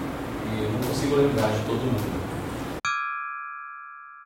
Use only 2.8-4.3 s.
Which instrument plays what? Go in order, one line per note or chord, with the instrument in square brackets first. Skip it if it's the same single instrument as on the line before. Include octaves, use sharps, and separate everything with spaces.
[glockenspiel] D6 E6 F6 G#6 D7 D#7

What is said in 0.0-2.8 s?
e eu não consigo lembrar de todo mundo.